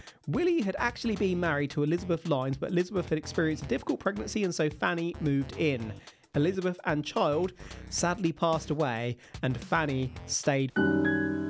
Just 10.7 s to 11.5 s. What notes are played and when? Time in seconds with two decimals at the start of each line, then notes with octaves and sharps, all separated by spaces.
10.76 F#2 D#3 G3 F#6
11.05 G#6